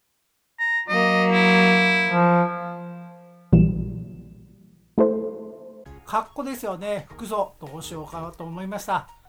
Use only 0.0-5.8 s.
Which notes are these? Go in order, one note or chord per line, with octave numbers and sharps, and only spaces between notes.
A#5
F#3 A#3 D#5
E4
F3
A#1 A#2 E3 F#3 G3 E7
A3 E4 A4 C5